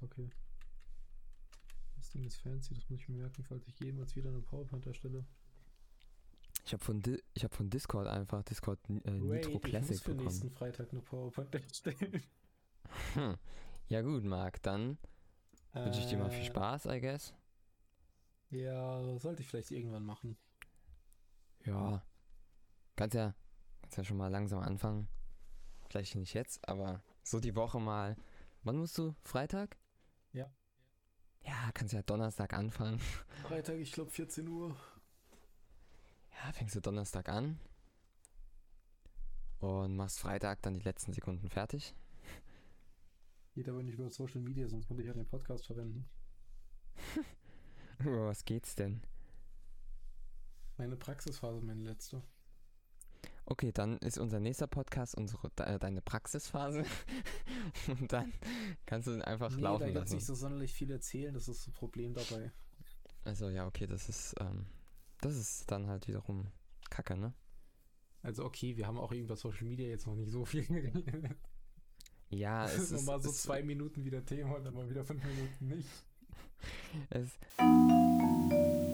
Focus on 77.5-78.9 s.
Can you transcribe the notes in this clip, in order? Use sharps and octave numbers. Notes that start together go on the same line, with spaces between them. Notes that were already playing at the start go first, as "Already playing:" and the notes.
F#2 F3 B3 D#4 F#5
F5
F2 D#3 A#3
D5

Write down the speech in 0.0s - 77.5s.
okay. Das Ding ist fancy, das muss ich mir merken, falls ich jemals wieder eine PowerPoint erstelle. Ich habe von, Di ich hab von Discord einfach Discord äh, Nitro Wait, Classic ich muss für bekommen. nächsten Freitag eine PowerPoint erstellen. Hm. Ja gut, Marc, dann wünsche ich dir mal viel Äh, Spaß, I guess. Ja, sollte ich vielleicht irgendwann machen. Ja. Kannst ja, kannst ja schon mal langsam anfangen. Vielleicht nicht jetzt, aber so die Woche mal. Wann musst du? Freitag? Ja. Ja, kannst ja Donnerstag anfangen. Freitag, ich glaube 14 Uhr. Ja, fängst du Donnerstag an. Und machst Freitag dann die letzten Sekunden fertig. Geht aber nicht über Social Media, sonst könnte ich ja den Podcast verwenden. Über was geht's denn? Meine Praxisphase, meine letzte. Okay, dann ist unser nächster Podcast unsere, de, deine Praxisphase. Und dann kannst du ihn einfach nee, laufen da lassen. nicht so sonderlich viel erzählen, das ist das Problem dabei. Also ja, okay, das ist, ähm, das ist dann halt wiederum Kacke, ne? Also okay, wir haben auch über Social Media jetzt noch nicht so viel geredet. Ja, es ist nochmal so zwei Minuten wieder Thema und dann mal wieder fünf Minuten nicht. es,